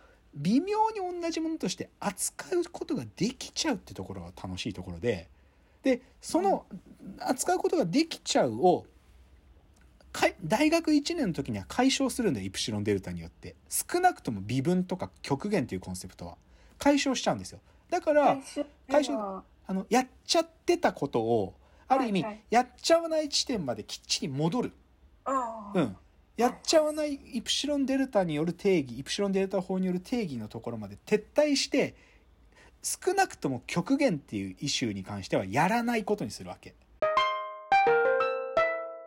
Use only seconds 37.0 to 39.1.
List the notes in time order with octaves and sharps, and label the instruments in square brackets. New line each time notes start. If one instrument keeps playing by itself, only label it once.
[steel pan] D#5
C6
G5
A#4
C5
E6
E5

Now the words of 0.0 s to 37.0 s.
微妙に同じものとして扱うことができちゃうってところが楽しいところで、で、その扱うことができちゃうを、大学1年の時には解消するんだよ、イプシロンデルタによって。少なくとも微分とか極限というコンセプトは。解消しちゃうんですよ。だから、解消あの、やっちゃってたことを、ある意味、はいはいやっちゃわない地点まできっちり戻る。うん。やっちゃわないイプシロンデルタによる定義、イプシロンデルタ法による定義のところまで撤退して、少なくとも極限っていうイシューに関してはやらないことにするわけ。